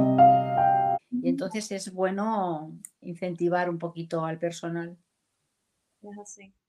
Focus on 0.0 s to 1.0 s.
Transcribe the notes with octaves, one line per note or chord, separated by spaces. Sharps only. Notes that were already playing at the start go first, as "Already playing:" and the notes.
Already playing: C3 G3 C4 D#5
F5
G5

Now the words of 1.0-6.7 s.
Y entonces es bueno incentivar un poquito al personal. Es así.